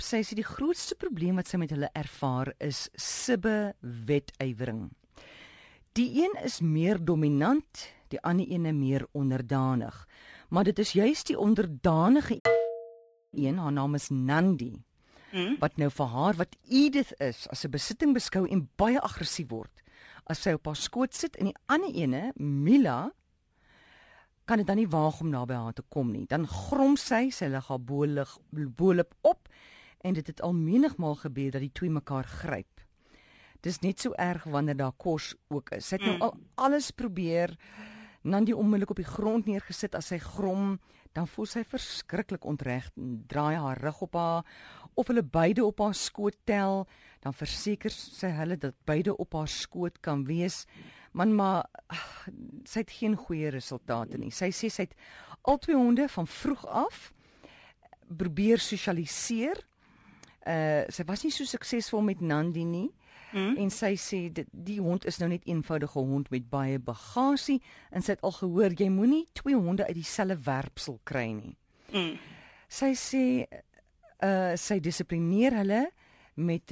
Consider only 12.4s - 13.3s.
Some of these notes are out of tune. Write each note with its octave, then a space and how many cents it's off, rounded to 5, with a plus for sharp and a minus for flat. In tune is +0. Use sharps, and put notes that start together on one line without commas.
A#4 +0 E5 +15